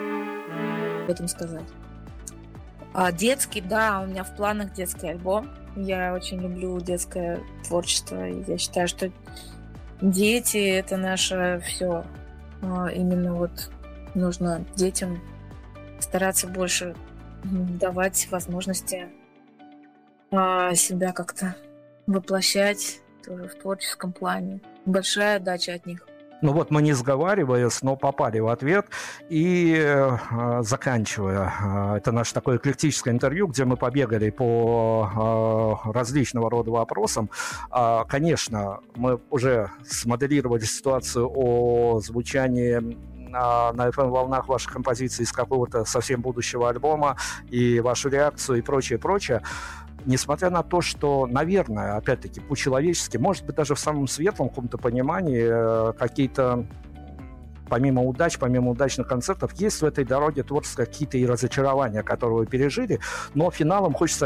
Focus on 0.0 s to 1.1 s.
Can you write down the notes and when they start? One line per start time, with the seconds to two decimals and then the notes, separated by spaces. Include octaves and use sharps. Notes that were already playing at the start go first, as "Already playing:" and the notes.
Already playing: G#3 D4
0.11 G#4
0.49 E3 A3 D4 G#4